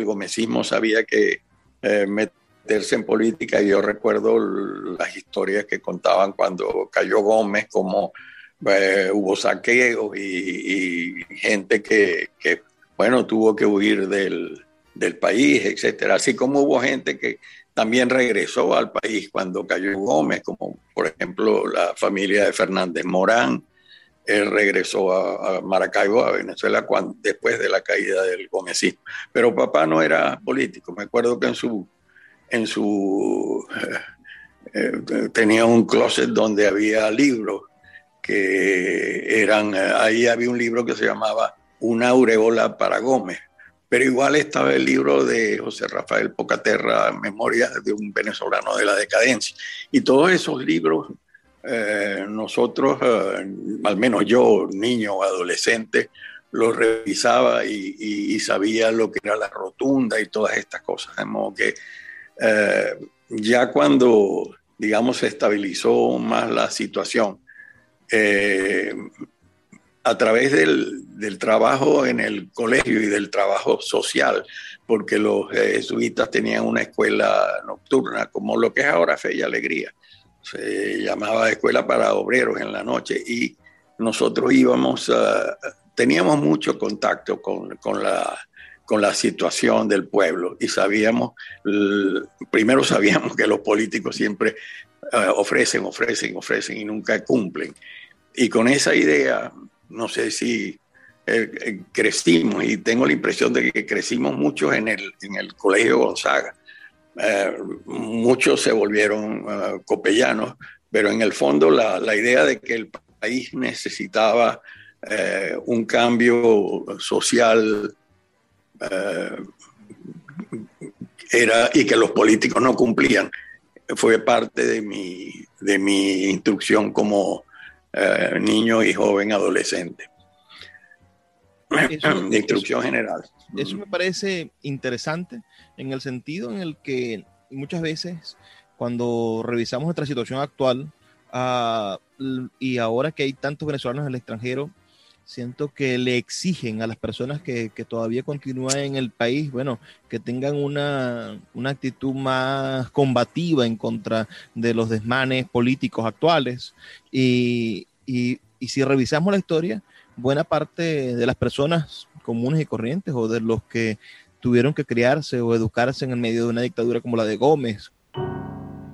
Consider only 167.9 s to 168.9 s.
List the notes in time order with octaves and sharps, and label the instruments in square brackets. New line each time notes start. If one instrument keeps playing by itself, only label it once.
[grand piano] G1 C#2 F#3 F#4 A#5 F#7